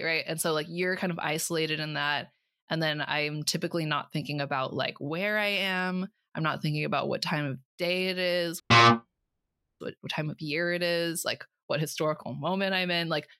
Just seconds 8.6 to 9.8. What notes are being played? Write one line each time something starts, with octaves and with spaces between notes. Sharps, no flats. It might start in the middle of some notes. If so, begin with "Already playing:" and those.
A#2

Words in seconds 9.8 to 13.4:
what, what time of year it is like what historical moment i'm in like